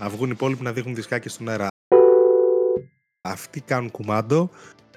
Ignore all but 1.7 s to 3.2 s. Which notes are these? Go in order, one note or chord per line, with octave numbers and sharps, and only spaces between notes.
F#4 G4 A4 B4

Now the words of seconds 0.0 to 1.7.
Αυγούν οι υπόλοιποι να δείχνουν δισκάκια στον αέρα.